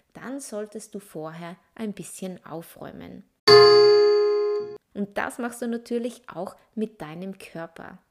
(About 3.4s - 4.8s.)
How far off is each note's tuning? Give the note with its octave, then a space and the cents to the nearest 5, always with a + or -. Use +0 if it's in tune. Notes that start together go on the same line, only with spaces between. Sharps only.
F4 +0 G#4 +0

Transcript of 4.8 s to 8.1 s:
Und das machst du natürlich auch mit deinem Körper.